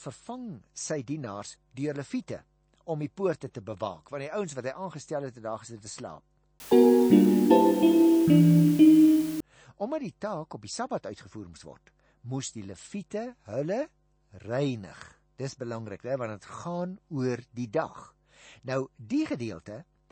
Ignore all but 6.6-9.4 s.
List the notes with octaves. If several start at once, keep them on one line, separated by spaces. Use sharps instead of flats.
B3 F#4 A#4 G#5
G3 A#3 D4 F4
E4 F4 G4 B4 C5 A5
E4
E3 D4
D#4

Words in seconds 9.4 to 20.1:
Omdat die taak op die Sabbat uitgevoer moes word, moes die leviete hulle reinig. Dis belangrik, hè, want dit gaan oor die dag. Nou, die gedeelte